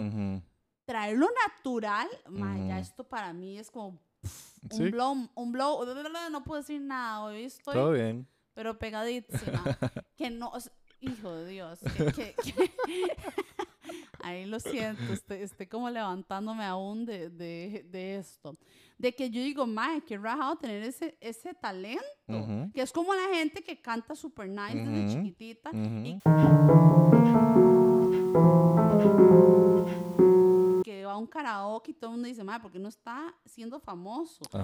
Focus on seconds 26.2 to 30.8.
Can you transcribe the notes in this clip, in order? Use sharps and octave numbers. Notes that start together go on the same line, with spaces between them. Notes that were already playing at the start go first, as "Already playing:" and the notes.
D#3
D3
D#3
E3
F3
A#3
A3
F#3
E3
F3
A3
G#3
G3
F#3
F3
F#3